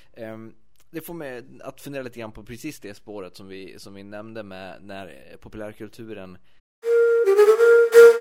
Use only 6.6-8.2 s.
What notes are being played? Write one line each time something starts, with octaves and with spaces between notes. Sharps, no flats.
A#4
G4
G#4
A4
A#4
A#4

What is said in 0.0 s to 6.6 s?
Eh, det får mig att fundera lite grann på precis det spåret som vi, som vi nämnde med när populärkulturen